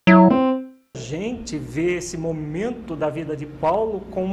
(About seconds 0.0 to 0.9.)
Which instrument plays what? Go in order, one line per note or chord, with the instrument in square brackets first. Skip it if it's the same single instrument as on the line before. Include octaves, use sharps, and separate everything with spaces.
[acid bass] F#3 [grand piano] E4
[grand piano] C4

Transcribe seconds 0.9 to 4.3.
gente vê esse momento da vida de Paulo como